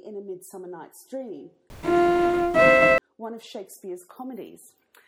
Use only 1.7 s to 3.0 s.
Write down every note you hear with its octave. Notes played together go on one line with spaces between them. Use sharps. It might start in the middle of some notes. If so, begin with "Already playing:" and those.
F4
C5 E5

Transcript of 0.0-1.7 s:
in A Midsummer Night's Dream,